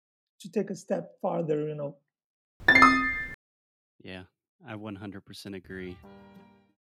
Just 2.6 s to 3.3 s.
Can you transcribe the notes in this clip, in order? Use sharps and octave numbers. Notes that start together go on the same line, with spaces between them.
A6
C7
D#6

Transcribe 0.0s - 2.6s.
to take a step farther, you know.